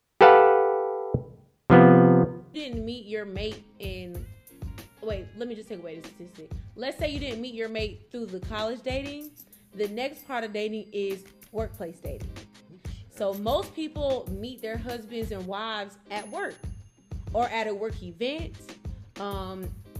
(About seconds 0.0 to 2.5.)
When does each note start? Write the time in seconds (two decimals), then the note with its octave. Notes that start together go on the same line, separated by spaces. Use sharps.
0.21 G4 A4 B4 F5 F#5 A5
1.70 C3 F3 B3